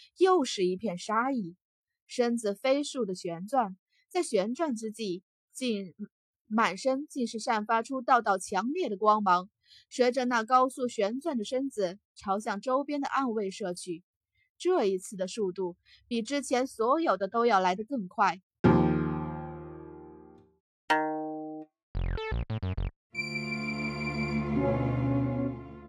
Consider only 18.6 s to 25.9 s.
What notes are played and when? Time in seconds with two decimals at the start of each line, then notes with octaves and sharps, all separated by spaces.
18.64 D#2 D#3 F3
20.90 D#3
21.95 F1
22.17 A4
22.32 A#1
22.50 A2
22.63 F#2
22.77 F#1
23.15 D2 A3 F4 D7
24.54 B2 C#4